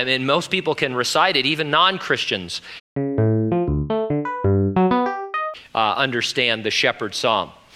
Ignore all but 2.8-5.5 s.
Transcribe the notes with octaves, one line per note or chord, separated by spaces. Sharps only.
C#3
A2
F3
D2
A3
D3
B4
G2
F#3
B3
G4
D#5